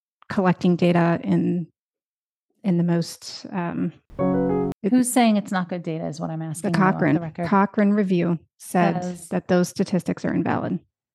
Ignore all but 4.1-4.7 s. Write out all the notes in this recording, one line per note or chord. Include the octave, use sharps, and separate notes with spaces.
C#3 F#3 C#5
B4
G#4